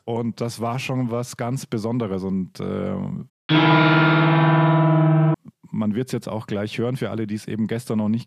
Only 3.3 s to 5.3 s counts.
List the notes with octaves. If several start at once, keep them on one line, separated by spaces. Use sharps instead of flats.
D#3 E4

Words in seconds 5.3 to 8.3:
man wird es jetzt auch gleich hören für alle, die es eben gestern noch nicht